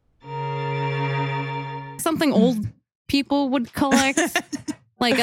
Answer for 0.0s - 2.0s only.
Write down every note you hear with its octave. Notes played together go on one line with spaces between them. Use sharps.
C#3 A#4 A6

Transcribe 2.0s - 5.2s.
something old people would collect. Like uh,